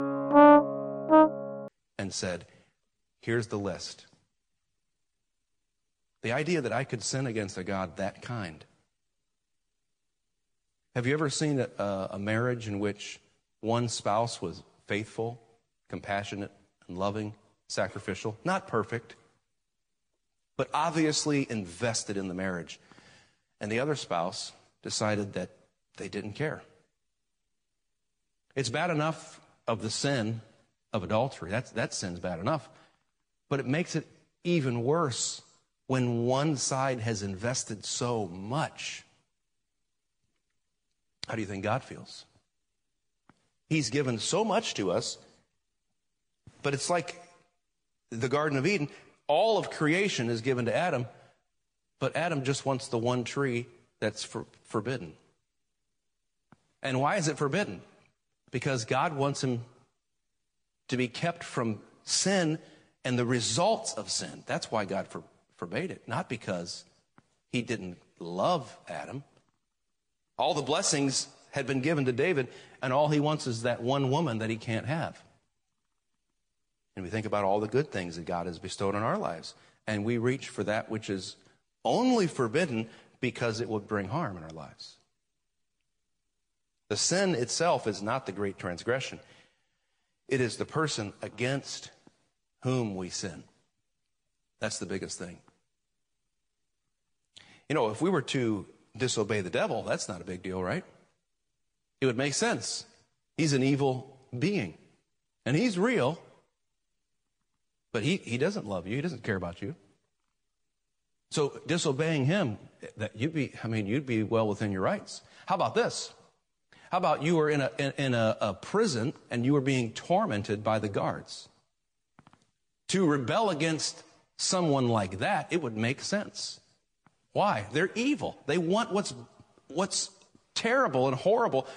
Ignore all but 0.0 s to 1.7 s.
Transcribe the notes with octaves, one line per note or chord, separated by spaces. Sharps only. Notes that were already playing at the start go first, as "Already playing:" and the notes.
Already playing: C#3 G#3 C#4
D4
D#4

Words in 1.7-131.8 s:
and said, here's the list. The idea that I could sin against a God that kind have you ever seen a, a marriage in which one spouse was faithful, compassionate, and loving, sacrificial? Not perfect, but obviously invested in the marriage. And the other spouse decided that they didn't care. It's bad enough of the sin of adultery. That's, that sin's bad enough. But it makes it even worse when one side has invested so much how do you think God feels? He's given so much to us, but it's like the Garden of Eden. All of creation is given to Adam, but Adam just wants the one tree that's for, forbidden. And why is it forbidden? because God wants him to be kept from sin and the results of sin. That's why God for, forbade it, not because he didn't love Adam. All the blessings had been given to David, and all he wants is that one woman that he can't have. And we think about all the good things that God has bestowed on our lives, and we reach for that which is only forbidden because it would bring harm in our lives. The sin itself is not the great transgression. It is the person against whom we sin. That's the biggest thing. You know, if we were to disobey the devil, that's not a big deal, right? It would make sense. He's an evil being. And he's real. But he, he doesn't love you. He doesn't care about you. So disobeying him, that you'd be, I mean, you'd be well within your rights. How about this? How about you were in a, in, in a, a prison and you were being tormented by the guards? To rebel against someone like that, it would make sense. Why? They're evil. They want what's, what's terrible and horrible.